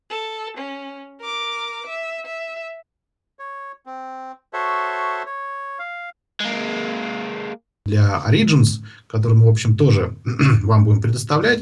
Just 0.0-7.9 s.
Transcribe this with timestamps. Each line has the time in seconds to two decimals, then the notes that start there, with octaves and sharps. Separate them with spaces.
0.10 A4
0.58 C#4
1.20 A#4 D6
1.86 E5
2.26 E5
3.39 C#5
3.86 C4
4.53 F#4 A4 C5 C#5 E5
5.26 C#5
5.79 F5
6.41 G#3 A#3